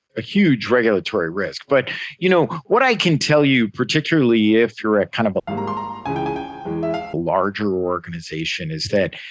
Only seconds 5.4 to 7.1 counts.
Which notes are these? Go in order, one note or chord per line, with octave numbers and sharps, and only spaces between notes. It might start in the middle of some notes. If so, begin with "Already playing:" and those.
G#1 G#2 G3 A#3 F5
A#5
C6
A#5
C#2 C#3 E3 G#3 G#5
G5
G#5
G5
E2 E3 G#3
E5
F5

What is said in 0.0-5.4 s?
a huge regulatory risk. But you know what I can tell you, particularly if you're at kind of a